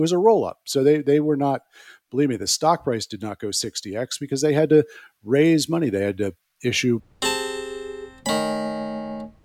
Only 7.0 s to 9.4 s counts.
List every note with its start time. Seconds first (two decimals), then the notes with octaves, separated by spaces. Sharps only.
7.22 C4 G4 G#4 A5
8.26 D#3 A3 C#5 G#5 B5